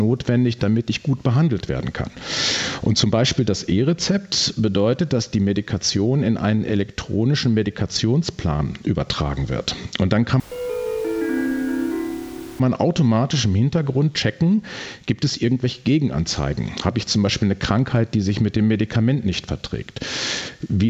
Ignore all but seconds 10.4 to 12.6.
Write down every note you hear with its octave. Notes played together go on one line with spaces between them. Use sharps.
B4
A4
A4
E4
D4
C4
D4
C4
E4
F#4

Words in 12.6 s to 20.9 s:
man automatisch im Hintergrund checken, gibt es irgendwelche Gegenanzeigen? Habe ich zum Beispiel eine Krankheit, die sich mit dem Medikament nicht verträgt? Wie